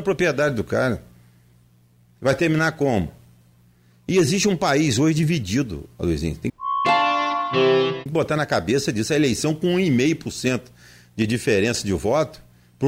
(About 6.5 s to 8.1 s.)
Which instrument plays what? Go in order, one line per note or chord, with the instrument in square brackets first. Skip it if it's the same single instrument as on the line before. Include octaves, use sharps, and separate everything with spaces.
[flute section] C6 C#6
[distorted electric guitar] D4 [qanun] F5 A5
[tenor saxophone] C3 [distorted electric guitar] E3